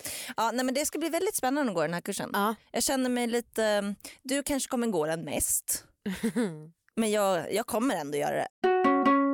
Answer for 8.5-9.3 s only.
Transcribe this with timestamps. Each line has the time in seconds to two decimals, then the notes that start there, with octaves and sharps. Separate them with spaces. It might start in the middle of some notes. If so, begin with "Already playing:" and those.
8.64 F#4
8.84 C#4
9.05 C#4